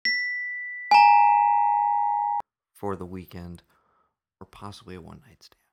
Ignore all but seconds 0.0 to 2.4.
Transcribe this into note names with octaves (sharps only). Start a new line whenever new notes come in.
B6
G#5 A#5